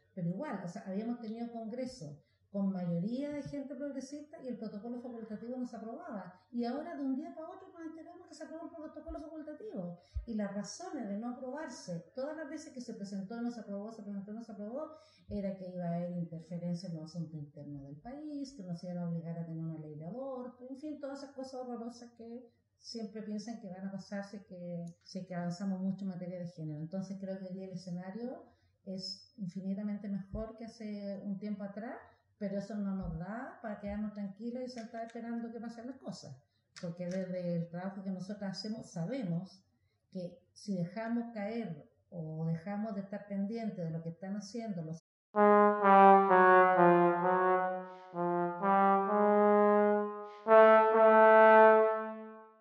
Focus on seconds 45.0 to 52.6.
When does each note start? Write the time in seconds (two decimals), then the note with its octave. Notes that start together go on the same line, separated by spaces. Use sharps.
45.36 G#3
45.82 G3
46.30 F#3
46.76 F3
47.23 F#3
48.15 F3
48.62 G3
49.08 G#3
50.48 A3
50.94 A3